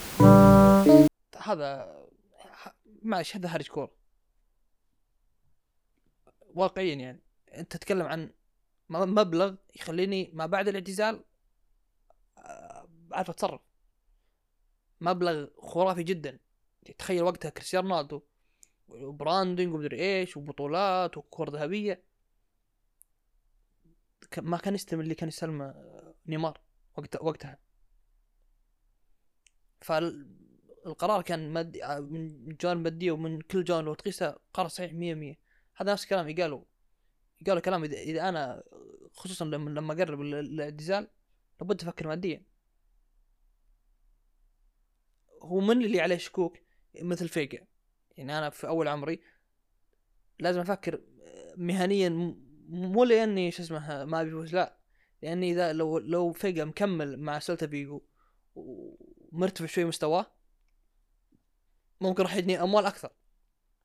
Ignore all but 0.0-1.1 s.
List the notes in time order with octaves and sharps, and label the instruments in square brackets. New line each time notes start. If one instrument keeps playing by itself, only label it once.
[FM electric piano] A#1 D3 B4 [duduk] G3
[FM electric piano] D3 D#4